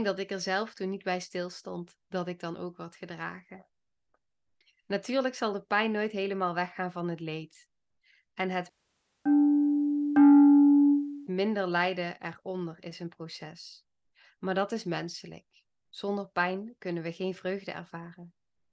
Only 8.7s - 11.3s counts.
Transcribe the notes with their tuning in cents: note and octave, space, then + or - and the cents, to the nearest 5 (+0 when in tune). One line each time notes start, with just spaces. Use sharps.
D4 -15
D4 -45